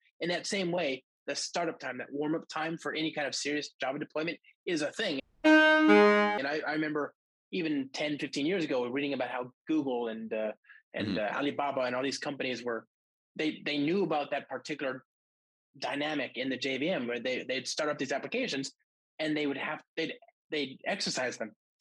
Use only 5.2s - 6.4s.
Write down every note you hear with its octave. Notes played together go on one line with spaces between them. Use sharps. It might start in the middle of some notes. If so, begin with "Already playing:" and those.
D#4
G#3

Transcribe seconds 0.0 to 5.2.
In that same way, the startup time, that warm up time for any kind of serious Java deployment is a thing.